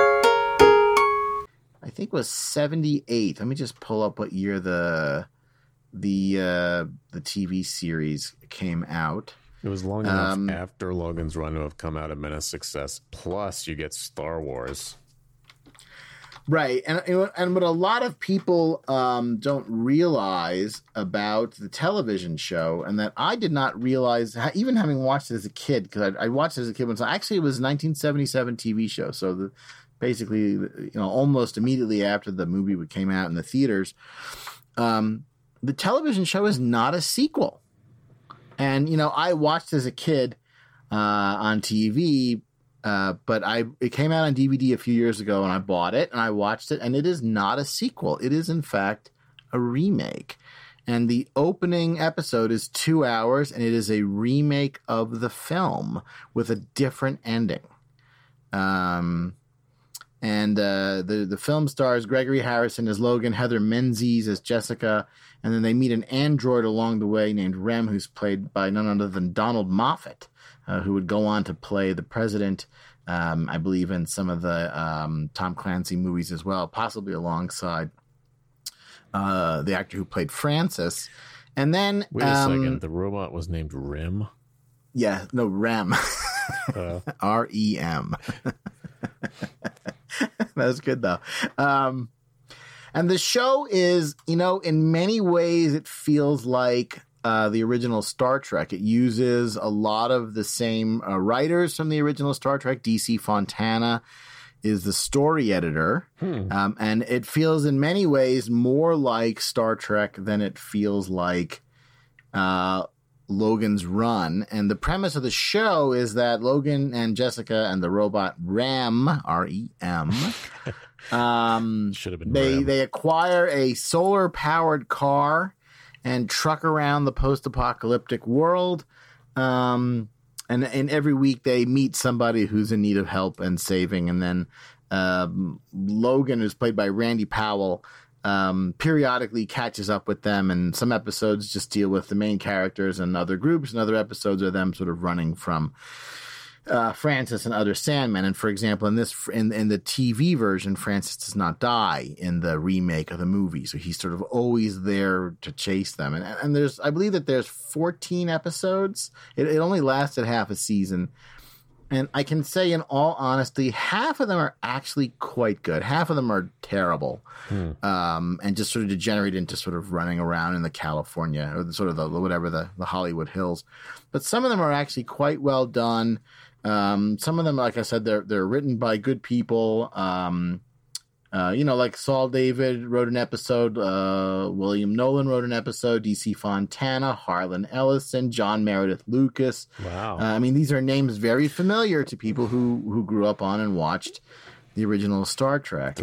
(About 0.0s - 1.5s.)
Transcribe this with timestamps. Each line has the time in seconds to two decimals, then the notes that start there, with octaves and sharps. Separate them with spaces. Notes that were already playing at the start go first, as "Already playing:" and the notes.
Already playing: G#4 C#5 F5
0.23 A#4
0.59 G#4 A#4
0.97 C#6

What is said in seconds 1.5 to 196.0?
I think was seventy eight. Let me just pull up what year the the uh, the TV series came out. It was long enough um, after Logan's Run to have come out a success. Plus, you get Star Wars. Right, and and what a lot of people um, don't realize about the television show, and that I did not realize, even having watched it as a kid, because I, I, watched it as a kid once. Actually, it was a 1977 TV show, so the, basically, you know, almost immediately after the movie came out in the theaters. Um, the television show is not a sequel. And, you know, I watched as a kid uh, on TV, uh, but I it came out on DVD a few years ago and I bought it and I watched it, and it is not a sequel. It is, in fact, a remake. And the opening episode is two hours and it is a remake of the film with a different ending. Um, and uh, the the film stars Gregory Harrison as Logan, Heather Menzies as Jessica, and then they meet an android along the way named Rem, who's played by none other than Donald Moffat, uh, who would go on to play the president, um, I believe, in some of the um, Tom Clancy movies as well, possibly alongside uh, the actor who played Francis. And then wait a um, second, the robot was named Rim? Yeah, no Rem, uh. R E M. that was good though. Um, and the show is, you know, in many ways, it feels like uh, the original Star Trek. It uses a lot of the same uh, writers from the original Star Trek. DC Fontana is the story editor. Hmm. Um, and it feels in many ways more like Star Trek than it feels like uh, Logan's Run. And the premise of the show is that Logan and Jessica and the robot Ram, R E M, um, should have been they Ram. they acquire a solar powered car and truck around the post apocalyptic world. Um, and and every week they meet somebody who's in need of help and saving, and then um, Logan who's played by Randy Powell um, periodically catches up with them, and some episodes just deal with the main characters and other groups, and other episodes are them sort of running from uh, Francis and other Sandmen. And for example, in this in in the TV version, Francis does not die in the remake of the movie, so he's sort of always there to chase them. And and there's I believe that there's 14 episodes. It, it only lasted half a season. And I can say, in all honesty, half of them are actually quite good. Half of them are terrible, hmm. um, and just sort of degenerate into sort of running around in the California or the, sort of the whatever the, the Hollywood hills. But some of them are actually quite well done. Um, some of them, like I said, they're they're written by good people. Um, uh, you know, like Saul David wrote an episode, uh, William Nolan wrote an episode, DC Fontana, Harlan Ellison, John Meredith Lucas. Wow. Uh, I mean, these are names very familiar to people who, who grew up on and watched the original Star Trek.